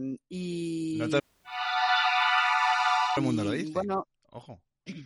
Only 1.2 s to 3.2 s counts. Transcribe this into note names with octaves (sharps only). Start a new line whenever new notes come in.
F#5 A5 B5 D6 D#6 F6